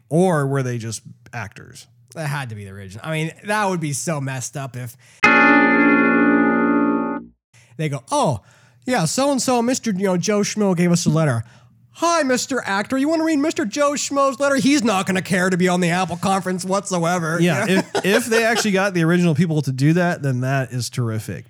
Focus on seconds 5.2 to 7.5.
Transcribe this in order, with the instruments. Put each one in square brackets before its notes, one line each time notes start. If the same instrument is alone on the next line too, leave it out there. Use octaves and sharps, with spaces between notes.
[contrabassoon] A#1 [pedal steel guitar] C#4 D4 G#4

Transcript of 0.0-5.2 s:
Or were they just actors? That had to be the original. I mean, that would be so messed up if